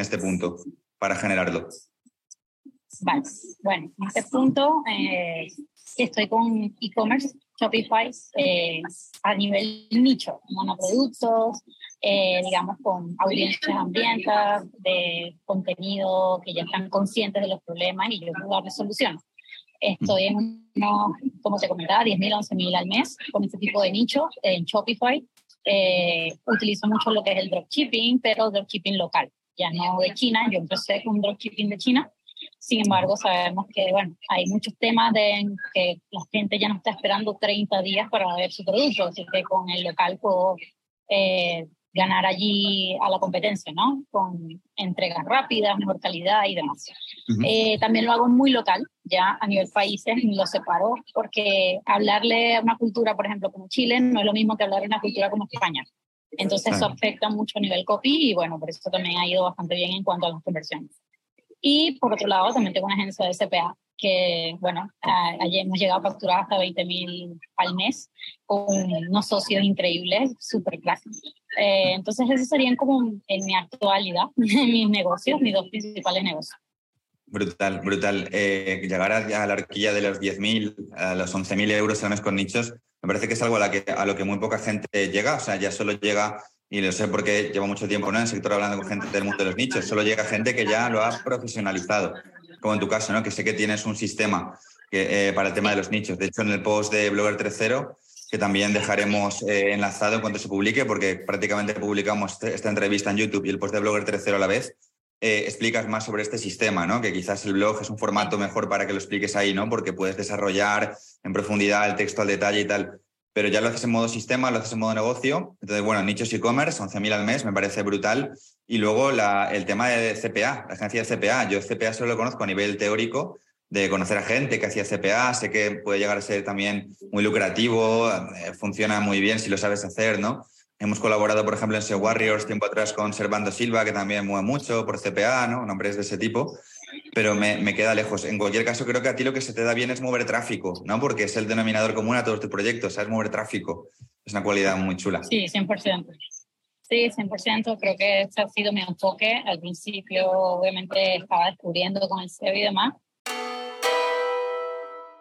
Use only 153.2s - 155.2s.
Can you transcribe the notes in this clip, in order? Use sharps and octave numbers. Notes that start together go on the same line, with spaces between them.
B3 A4
D#4 G4 B4 E5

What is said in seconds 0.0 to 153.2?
este punto para generarlo. Vale, bueno, en este punto eh, estoy con e-commerce, Shopify, eh, a nivel nicho, monoproductos, eh, digamos, con audiencias hambrientas, de contenido que ya están conscientes de los problemas y yo puedo darles soluciones. Estoy en unos, como te comentaba, 10.000, 11.000 al mes con este tipo de nicho en Shopify. Eh, utilizo mucho lo que es el dropshipping, pero dropshipping local, ya no de China. Yo empecé con dropshipping de China. Sin embargo, sabemos que bueno, hay muchos temas de que la gente ya no está esperando 30 días para ver su producto, así que con el local puedo eh, ganar allí a la competencia, ¿no? Con entregas rápidas, mejor calidad y demás. Eh, también lo hago muy local, ya a nivel países, lo separo, porque hablarle a una cultura, por ejemplo, como Chile, no es lo mismo que hablar a una cultura como España. Entonces eso afecta mucho a nivel copy y bueno, por eso también ha ido bastante bien en cuanto a las conversiones. Y por otro lado, también tengo una agencia de CPA que, bueno, ayer hemos llegado a facturar hasta 20 mil al mes con unos socios increíbles, súper clásicos. Eh, entonces, esos serían como en mi actualidad mis negocios, mis dos principales negocios. Brutal, brutal. Eh, llegar a, la horquilla de los 10.000, a los 11.000 euros al mes con nichos, me parece que es algo a, la que, a lo que muy poca gente llega. O sea, ya solo llega, y lo sé porque llevo mucho tiempo ¿no? en el sector hablando con gente del mundo de los nichos, solo llega gente que ya lo ha profesionalizado, como en tu caso, ¿no? que sé que tienes un sistema eh, para el tema de los nichos. De hecho, en el post de Blogger 3.0 que también dejaremos eh, enlazado en cuanto se publique, porque prácticamente publicamos este, esta entrevista en YouTube y el post de Blogger 3.0 a la vez. Eh, explicas más sobre este sistema, ¿no? Que quizás el blog es un formato mejor para que lo expliques ahí, ¿no? Porque puedes desarrollar en profundidad el texto al detalle y tal. Pero ya lo haces en modo sistema, lo haces en modo negocio. Entonces, bueno, nichos e-commerce, 11.000 al mes, me parece brutal. Y luego el tema de CPA, la agencia de CPA. Yo CPA solo lo conozco a nivel teórico, de conocer a gente que hacía CPA, sé que puede llegar a ser también muy lucrativo, eh, funciona muy bien si lo sabes hacer, ¿no? Hemos colaborado, por ejemplo, en SEO Warriors tiempo atrás con Servando Silva, que también mueve mucho por CPA, ¿no? Nombres de ese tipo, pero me, me, queda lejos. En cualquier caso, creo que a ti lo que se te da bien es mover tráfico, ¿no? Porque es el denominador común a todos tus proyectos, sabes mover tráfico. Es una cualidad muy chula. Sí, 100%. Sí, 100%. Creo que ese ha sido mi enfoque. Al principio, obviamente, estaba descubriendo con el SEO y demás,